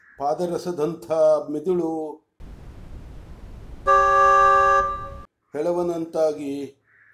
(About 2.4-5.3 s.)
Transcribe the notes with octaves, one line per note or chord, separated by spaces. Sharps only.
G4 C#5